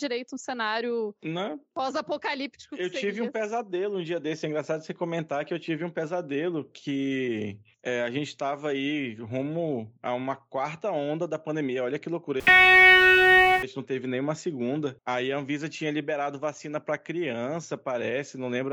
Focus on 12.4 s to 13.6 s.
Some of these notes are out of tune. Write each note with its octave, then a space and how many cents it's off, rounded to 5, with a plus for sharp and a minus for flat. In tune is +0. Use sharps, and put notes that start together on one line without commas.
F#4 +5